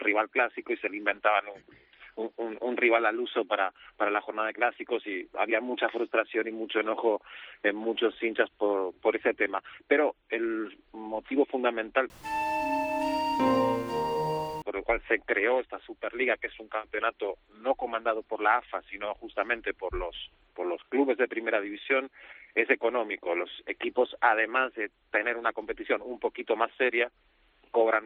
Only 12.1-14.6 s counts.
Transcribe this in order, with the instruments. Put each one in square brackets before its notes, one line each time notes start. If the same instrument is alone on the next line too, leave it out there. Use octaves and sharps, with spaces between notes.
[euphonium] D#4 [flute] A5
[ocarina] C#4
[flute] A#5
[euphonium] A#2 [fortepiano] C4 [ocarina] A#4
[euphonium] D#2 [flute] A#5
[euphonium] D#3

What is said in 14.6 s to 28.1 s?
por el cual se creó esta Superliga, que es un campeonato no comandado por la AFA, sino justamente por los, por los clubes de primera división, es económico. Los equipos, además de tener una competición un poquito más seria, cobran